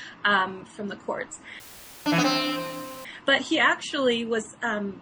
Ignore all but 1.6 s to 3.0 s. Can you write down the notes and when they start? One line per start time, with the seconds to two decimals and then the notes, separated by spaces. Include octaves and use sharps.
2.06 D4
2.12 E3
2.18 B3
2.24 C4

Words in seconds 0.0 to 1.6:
um, from the courts.